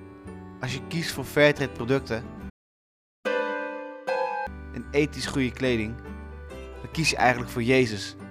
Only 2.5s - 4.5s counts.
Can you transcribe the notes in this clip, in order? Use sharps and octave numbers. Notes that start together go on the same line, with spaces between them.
D4 B4 C5 D5
B4 C5 G#5 A5